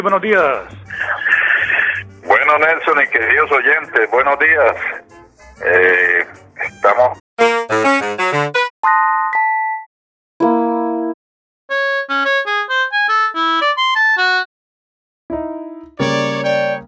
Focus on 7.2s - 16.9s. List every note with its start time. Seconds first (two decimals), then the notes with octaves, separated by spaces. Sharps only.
7.39 A#3
7.70 A2
7.84 C#4
8.00 G#2
8.19 F#3
8.32 D3
8.54 B4
8.83 A5 C6 D#6 F#6 A#6
9.33 A5 B6
10.40 A#3 E4
11.70 C#5
12.09 C#4
12.25 C#5
12.47 G#4
12.69 C5
12.92 G#5
13.09 A4
13.35 E4
13.61 D5
13.77 C6
13.95 A5
14.17 F#4
15.30 D#4 E4
15.99 C#3 G3 A#3 C#5 D5
16.43 C#5 D5 G5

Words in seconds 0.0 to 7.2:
buenos días. Bueno, Nelson y queridos oyentes, buenos días. Eh, estamos